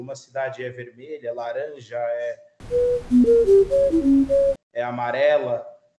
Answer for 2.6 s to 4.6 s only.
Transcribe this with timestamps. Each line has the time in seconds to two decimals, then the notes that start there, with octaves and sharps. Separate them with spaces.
2.71 B4
3.11 B3
3.26 A#4
3.46 G4
3.71 C#5
3.92 E4
4.03 C#4
4.29 C#5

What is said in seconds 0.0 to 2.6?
Uma cidade é vermelha, laranja, é,